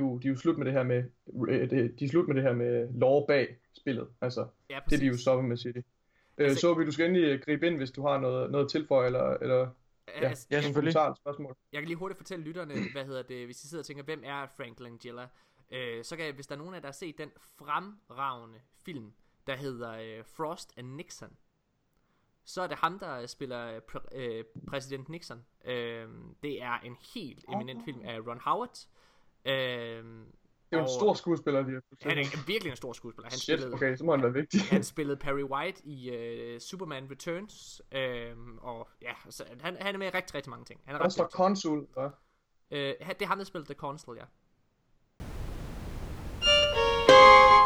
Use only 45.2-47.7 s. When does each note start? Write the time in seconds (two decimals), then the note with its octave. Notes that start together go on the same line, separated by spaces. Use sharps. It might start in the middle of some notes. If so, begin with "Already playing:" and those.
46.42 D5 F6
46.74 A#4 C#5
47.09 G#4 C5 C6 C#6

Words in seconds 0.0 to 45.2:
er jo, de er jo slut med det her med, øh, de er slut med det her med lore bag spillet. Altså, ja, det er de jo stoppet med, siger de. Øh, Altså- så vil du skal endelig gribe ind, hvis du har noget, noget tilføje, eller, eller ja, Altså, Ja, selvfølgelig. et spørgsmål. Jeg kan lige hurtigt fortælle lytterne, hvad hedder det, hvis I sidder og tænker, hvem er Frank Langella? Øh, så kan jeg, hvis der er nogen af jer, der har set den fremragende film, der hedder øh, Frost and Nixon, så er det ham, der spiller øh, præ- øh, præsident Nixon. Øh, det er en helt eminent film af Ron Howard. Øh, er jo en stor skuespiller, har Han er virkelig en stor skuespiller. Han Shit, spillede, okay, så må han være vigtig. han spillede Perry White i uh, Superman Returns. Øhm, og ja, så han, han er med i rigtig, rigtig mange ting. Han er Der står konsul, og Øh, det er ham, der spillede The Constable, ja.